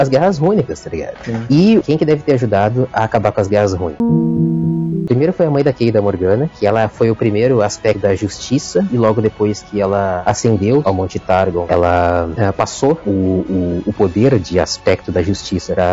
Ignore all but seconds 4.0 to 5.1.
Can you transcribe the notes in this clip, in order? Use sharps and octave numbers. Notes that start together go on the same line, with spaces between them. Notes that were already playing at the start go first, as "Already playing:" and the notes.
Already playing: A#3
E3
E3
E3
G3